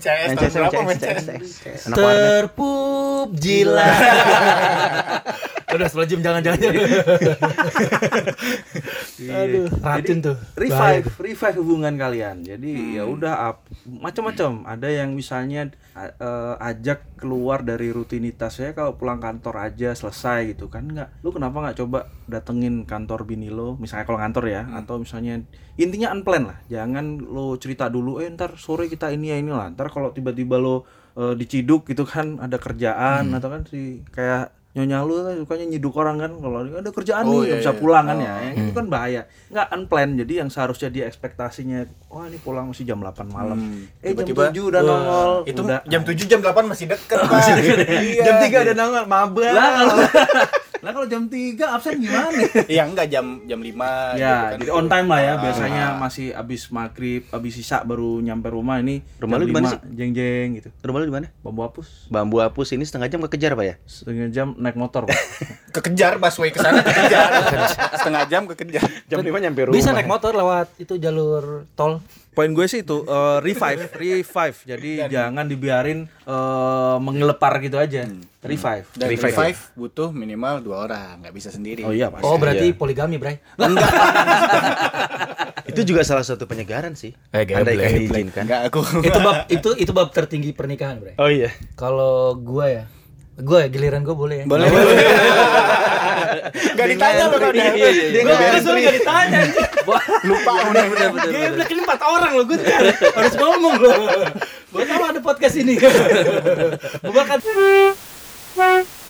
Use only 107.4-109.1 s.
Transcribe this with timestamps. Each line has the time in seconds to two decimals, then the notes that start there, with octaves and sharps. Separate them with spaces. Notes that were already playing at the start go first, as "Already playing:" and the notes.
107.45 A4
107.56 G4
108.57 F#4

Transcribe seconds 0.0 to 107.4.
CS Main CS, main main CS, CS CS. Terpup jilat. Udah setelah jam jangan jangan. Aduh, racun tuh. revive revive hubungan kalian. Jadi ya udah macam-macam. Ada yang misalnya eh, ajak keluar dari rutinitas saya kalau pulang kantor aja selesai gitu kan. Nggak. Lu kenapa nggak coba datengin kantor bini lo? Misalnya kalau kantor ya atau misalnya intinya unplan lah. Jangan lo cerita dulu eh ntar sore kita ini ya inilah ntar kalau tiba-tiba lo eh, diciduk gitu kan. Ada kerjaan atau kan si kayak nyonya lu kan sukanya nyiduk orang kan kalau ada kerjaan Oh, nih iya, bisa iya. pulang kan ya yang itu kan bahaya nggak unplanned jadi yang seharusnya dia ekspektasinya wah ini pulang masih jam 8 malam eh jam Tiba-tiba, 7 udah nongol Itu udah jam 7 jam 8 masih deket, Pak. Iya. Jam 3 ada nongol, maba. lah kalau lah kalau jam 3 absen gimana Iya, enggak jam jam 5 ya jadi on time lah ya biasanya Ah. masih abis maghrib abis sisa baru nyampe rumah ini Rumah jam lu di mana 5, sih? jeng jeng gitu Rumah lu di mana? bambu hapus Bambu hapus ini setengah jam kekejar pak ya? setengah jam naik motor pak Kekejar busway ke sana kekejar. Setengah jam kekejar. Jam 5 nyampe rumah. Bisa naik motor lewat itu jalur tol. Poin gue sih itu eh, revive, revive. Jadi jangan dibiarin eh, mengelepar gitu aja. Revive. Dan Revive, revive, butuh minimal dua orang, nggak bisa sendiri. Oh iya pasti. Oh, berarti Iya. poligami, Bray. Itu juga salah satu penyegaran sih. Eh, kan gablek. diizinkan. Enggak aku. itu bab itu itu bab tertinggi pernikahan, Bray. Oh iya. Kalau gua ya, ya giliran gua boleh ya. Boleh. Enggak ditanya loh kan. Iya, iya, iya. Gua kesel gak ditanya. Lupa udah udah udah. Geblek ini empat orang loh gue harus ngomong loh. Gue tahu ada podcast ini. Bubarkan